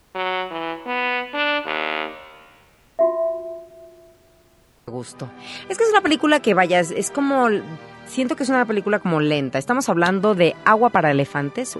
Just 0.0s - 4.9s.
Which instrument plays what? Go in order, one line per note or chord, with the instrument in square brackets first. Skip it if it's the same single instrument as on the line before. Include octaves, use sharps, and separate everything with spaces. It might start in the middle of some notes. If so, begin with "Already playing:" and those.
[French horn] F#3
E3
B3
D4
D#2
[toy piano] F4 F#4 E5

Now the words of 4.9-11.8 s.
gusto. Es que es una película que vaya, es, como siento que es una película como lenta. Estamos hablando de Agua para elefantes,